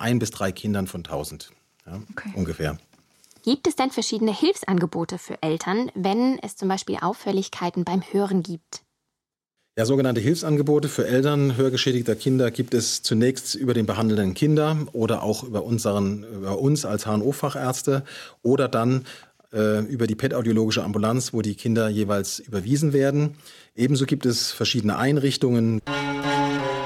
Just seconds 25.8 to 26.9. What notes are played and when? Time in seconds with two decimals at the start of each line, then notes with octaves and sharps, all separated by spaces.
25.87 C#3
26.23 C#3
26.59 C3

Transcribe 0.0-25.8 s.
ein bis drei Kindern von 1000 ja, okay. ungefähr. Gibt es denn verschiedene Hilfsangebote für Eltern, wenn es zum Beispiel Auffälligkeiten beim Hören gibt? Ja, sogenannte Hilfsangebote für Eltern hörgeschädigter Kinder gibt es zunächst über den behandelnden Kinder oder auch über unseren, über uns als HNO-Fachärzte oder dann äh, über die PET-audiologische Ambulanz, wo die Kinder jeweils überwiesen werden. Ebenso gibt es verschiedene Einrichtungen,